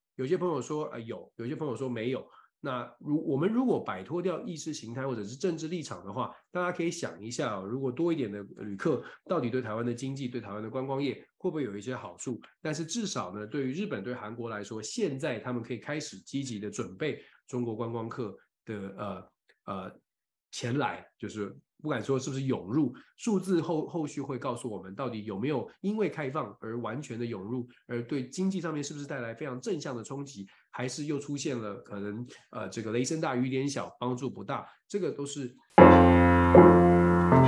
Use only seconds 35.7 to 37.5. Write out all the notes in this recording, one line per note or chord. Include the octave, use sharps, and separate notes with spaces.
F2 F3 C4
F2 F3 C4
C3